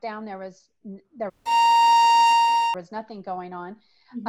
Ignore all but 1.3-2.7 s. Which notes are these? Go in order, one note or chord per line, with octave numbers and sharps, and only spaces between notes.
A#5